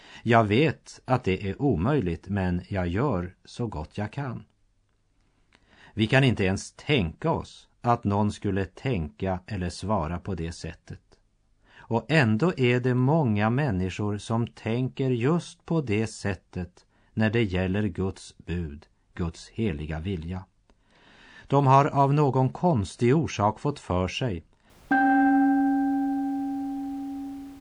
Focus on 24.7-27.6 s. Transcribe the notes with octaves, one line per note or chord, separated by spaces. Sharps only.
C#4 G5 G6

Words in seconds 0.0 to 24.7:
jag vet att det är omöjligt, men jag gör så gott jag kan. Vi kan inte ens tänka oss att någon skulle tänka eller svara på det sättet. Och ändå är det många människor som tänker just på det sättet när det gäller Guds bud, Guds heliga vilja. De har av någon konstig orsak fått för sig